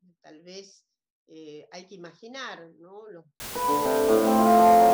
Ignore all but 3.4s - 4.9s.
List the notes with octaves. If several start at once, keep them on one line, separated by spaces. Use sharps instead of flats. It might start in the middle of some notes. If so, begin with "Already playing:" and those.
B4
D3
C3
A2
C4
F4
F3
F#3